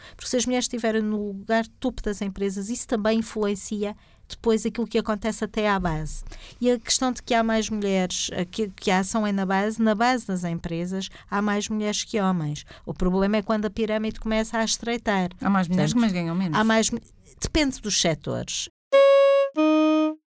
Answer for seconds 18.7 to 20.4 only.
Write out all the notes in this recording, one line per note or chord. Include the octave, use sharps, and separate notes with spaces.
C#5
D#4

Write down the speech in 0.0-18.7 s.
Porque se as mulheres estiverem no lugar topo das empresas, isso também influencia depois aquilo que acontece até à base. E a questão de que há mais mulheres, que, que a ação é na base, na base das empresas há mais mulheres que homens. O problema é quando a pirâmide começa a estreitar. Há mais mulheres, Portanto, mas ganham menos. Há mais Depende dos setores.